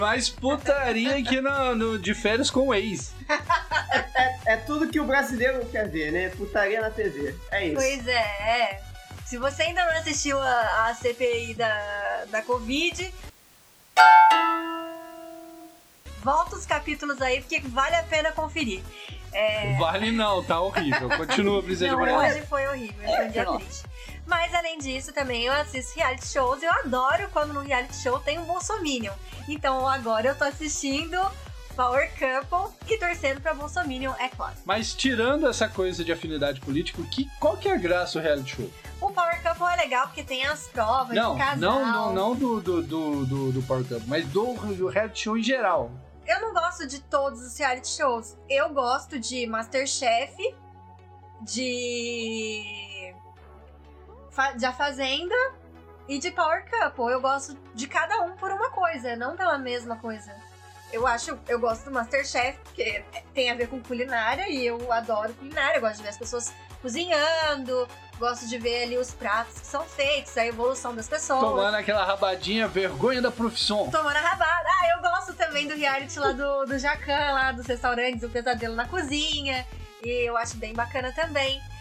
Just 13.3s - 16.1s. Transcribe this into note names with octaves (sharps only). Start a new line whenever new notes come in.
F#5 A5 F6 G6
E4 F4